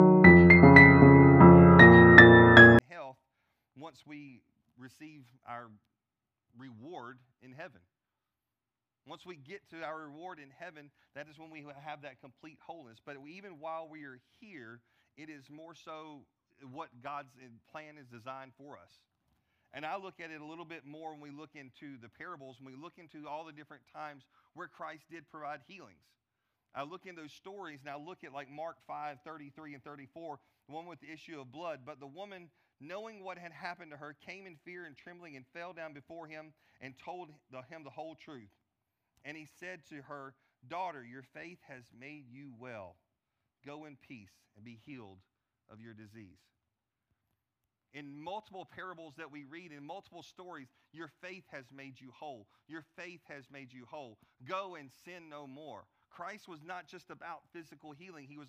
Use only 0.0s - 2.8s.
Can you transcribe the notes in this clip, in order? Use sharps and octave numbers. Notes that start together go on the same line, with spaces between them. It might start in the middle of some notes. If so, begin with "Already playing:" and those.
Already playing: D#3 F#3
F2 B6
C7
C#3
B6
C#3
F2
A#2 A#6
A#2 A6
A#2 G#6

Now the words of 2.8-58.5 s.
health once we receive our reward in heaven. Once we get to our reward in heaven, that is when we have that complete wholeness. But even while we are here, it is more so what God's uh, plan is designed for us. And I look at it a little bit more when we look into the parables, when we look into all the different times where Christ did provide healings. I look in those stories and I look at like Mark 5 33 and 34, the one with the issue of blood. But the woman, knowing what had happened to her, came in fear and trembling and fell down before him and told him the whole truth. And he said to her, Daughter, your faith has made you well. Go in peace and be healed of your disease. In multiple parables that we read, in multiple stories, your faith has made you whole. Your faith has made you whole. Go and sin no more. Christ was not just about physical healing, he was